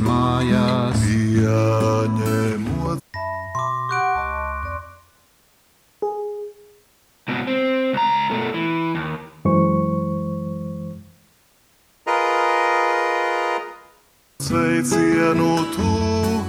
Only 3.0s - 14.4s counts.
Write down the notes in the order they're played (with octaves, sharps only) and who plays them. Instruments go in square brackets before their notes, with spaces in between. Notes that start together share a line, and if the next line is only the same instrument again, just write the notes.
[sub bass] F#2 [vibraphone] E5 A5 B5 [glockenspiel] A#6
[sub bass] B2 [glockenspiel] C6 D6
[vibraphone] G4 F#5 [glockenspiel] C#6 F#6 D7
[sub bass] C#2 [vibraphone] D#5 A5
[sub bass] F2 [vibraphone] D5 C6
[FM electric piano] G#4
[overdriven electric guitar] C#2 B2
C4
C#2 A#5
B2 A3
E3
D#2
[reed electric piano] F#2 E3 G#3 C5 C#6
[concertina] F4 G#4 A#4 B4 D#5 A#5